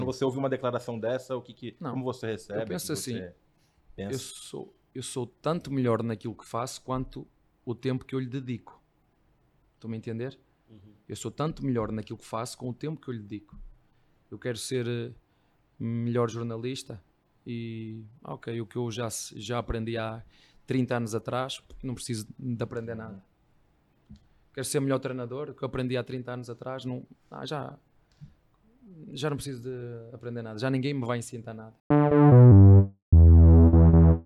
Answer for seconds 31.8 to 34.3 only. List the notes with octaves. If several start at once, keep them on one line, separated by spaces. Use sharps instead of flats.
D3
D3
B2
G2
E2
E2
E2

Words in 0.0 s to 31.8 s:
quando você ouve uma declaração dessa, o que que Não, como você recebe? eu penso que assim, pensa? Eu sou, eu sou tanto melhor naquilo que faço quanto o tempo que eu lhe dedico. Estão-me a entender? Eu sou tanto melhor naquilo que faço com o tempo que eu lhe dedico. Eu quero ser eh, melhor jornalista e, ok, o que eu já, já aprendi há 30 anos atrás, não preciso de aprender nada. Quero ser melhor treinador, o que eu aprendi há 30 anos atrás, não, ah, já, já não preciso de aprender nada, já ninguém me vai ensinar nada.